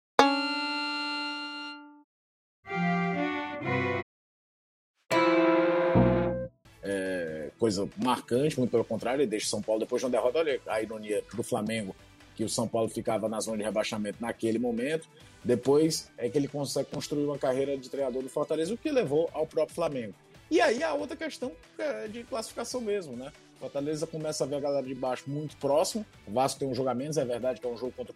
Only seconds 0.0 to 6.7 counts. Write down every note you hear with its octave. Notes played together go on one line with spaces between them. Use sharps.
C#4 D4 F6
F3 G4 F5
D4 F#4
G2 C3 F4 F#4 B4
E3 F3 E4 C5
B1 A#3